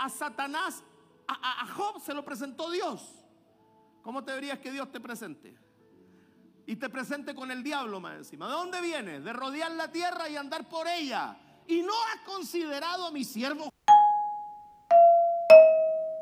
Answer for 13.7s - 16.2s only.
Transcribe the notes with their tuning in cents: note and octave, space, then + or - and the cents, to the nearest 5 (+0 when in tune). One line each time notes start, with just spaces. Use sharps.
G#5 +5
F5 -40
D#5 +40